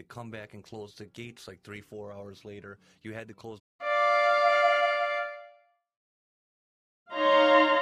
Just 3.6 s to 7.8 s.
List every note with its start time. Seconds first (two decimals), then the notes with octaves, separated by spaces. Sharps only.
3.84 D5 F5
7.13 D#4 C#5 F5 A#5 C6